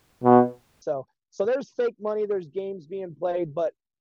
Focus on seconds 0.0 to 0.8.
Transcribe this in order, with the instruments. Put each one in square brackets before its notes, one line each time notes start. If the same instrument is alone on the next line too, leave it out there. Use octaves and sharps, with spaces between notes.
[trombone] B2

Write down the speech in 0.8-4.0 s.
So so there's fake money, there's games being played, but